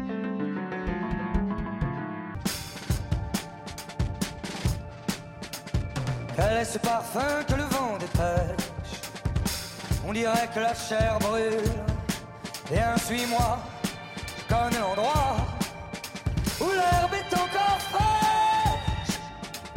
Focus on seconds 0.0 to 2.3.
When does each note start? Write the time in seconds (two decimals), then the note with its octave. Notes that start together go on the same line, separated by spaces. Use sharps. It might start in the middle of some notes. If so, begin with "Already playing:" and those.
Already playing: G3 C4
0.09 A3
0.24 C4
0.39 D3
0.56 F#3
0.72 F#3
0.87 F3 G#3
1.03 A2
1.11 G3
1.19 F3
1.34 G3 G#3
1.51 A2
1.58 G3
1.66 A2
1.81 C#3 F3
1.97 G#2